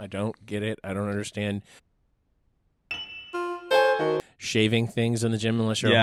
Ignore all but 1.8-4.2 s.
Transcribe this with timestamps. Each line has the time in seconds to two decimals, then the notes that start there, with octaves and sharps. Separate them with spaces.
2.91 E7 F#7
3.34 F4
3.71 A4 C5 C#5 G#5
3.99 D#3 F#4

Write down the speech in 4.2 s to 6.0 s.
shaving things in the gym unless you're Yeah.